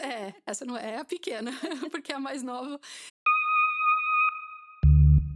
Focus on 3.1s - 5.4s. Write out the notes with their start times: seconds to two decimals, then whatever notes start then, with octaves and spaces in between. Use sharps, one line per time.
3.26 D#6
4.83 D2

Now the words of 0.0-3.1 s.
É, essa não é a pequena, porque é a mais nova.